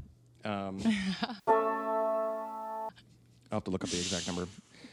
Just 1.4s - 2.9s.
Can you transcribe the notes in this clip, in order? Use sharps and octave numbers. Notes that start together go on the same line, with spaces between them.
A3 C#4 A4 E5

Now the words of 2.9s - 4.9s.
I'll have to look up the exact number.